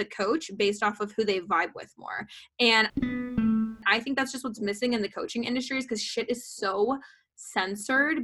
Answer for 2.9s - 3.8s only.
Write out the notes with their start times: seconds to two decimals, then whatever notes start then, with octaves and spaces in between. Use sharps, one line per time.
2.97 C#4
3.02 B3
3.38 A3